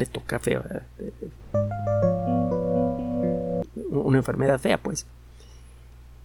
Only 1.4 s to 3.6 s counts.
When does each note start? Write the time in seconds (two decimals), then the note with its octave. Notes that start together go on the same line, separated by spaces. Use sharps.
1.54 G#2 D5
1.71 F5
1.79 G#2
1.87 D5
2.02 F3 C#5
2.27 B3
2.51 F3 B4
2.76 B3
2.99 B3
3.23 F3